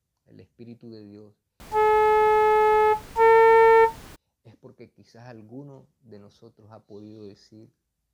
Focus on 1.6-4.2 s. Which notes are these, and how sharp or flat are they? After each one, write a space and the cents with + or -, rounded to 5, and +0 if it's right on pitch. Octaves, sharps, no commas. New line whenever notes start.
A4 -45
A4 +45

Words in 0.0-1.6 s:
el Espíritu de Dios,